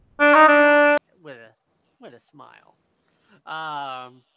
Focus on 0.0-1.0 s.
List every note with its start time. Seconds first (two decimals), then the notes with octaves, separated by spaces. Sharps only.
0.20 D4
0.35 D#4
0.48 D4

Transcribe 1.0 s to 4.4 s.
with a with a smile. Um,